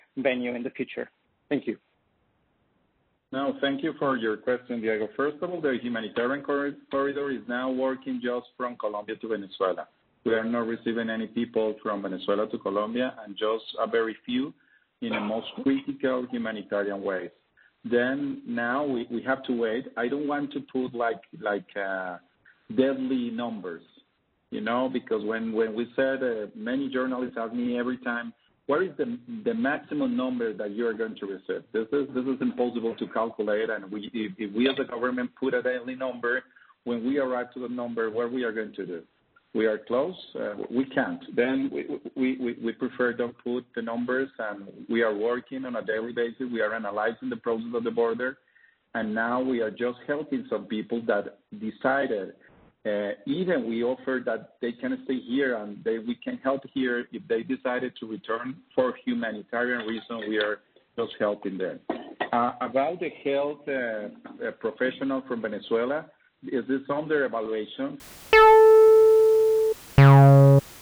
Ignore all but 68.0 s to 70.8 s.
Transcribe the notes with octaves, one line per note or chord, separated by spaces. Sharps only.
A4
C#3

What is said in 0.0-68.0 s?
venue in the future. Thank you. No, thank you for your question, Diego. First of all, the humanitarian corridor is now working just from Colombia to Venezuela. We are not receiving any people from Venezuela to Colombia, and just a very few in the most critical humanitarian ways. Then now we, have to wait. I don't want to put like like uh, deadly numbers, you know, because when we said uh, many journalists ask me every time, what is the maximum number that you are going to receive? This is this is impossible to calculate, and we if, we as a government put a daily number, when we arrive to the number, what we are going to do? We are close. Uh, we can't. Then we, prefer don't put the numbers, and we are working on a daily basis. We are analyzing the process of the border, and now we are just helping some people that decided even we offer that they can stay here and we can help here if they decided to return for humanitarian reason. We are just helping them. Uh, about the health uh, uh, professional from Venezuela, is this under evaluation